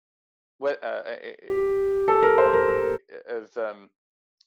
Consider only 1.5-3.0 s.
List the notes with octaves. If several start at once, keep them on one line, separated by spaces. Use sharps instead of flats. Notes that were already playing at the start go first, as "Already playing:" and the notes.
Already playing: G4
A4
A#4
C5
A#4
A#4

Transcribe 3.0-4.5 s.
of um,